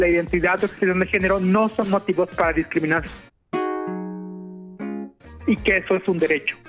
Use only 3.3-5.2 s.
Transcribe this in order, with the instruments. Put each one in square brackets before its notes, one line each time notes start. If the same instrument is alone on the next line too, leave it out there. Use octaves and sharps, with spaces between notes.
[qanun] D#4 F#4 G#4
[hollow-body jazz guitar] F#3
G#3 C#4 F4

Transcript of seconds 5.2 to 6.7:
y que eso es un derecho.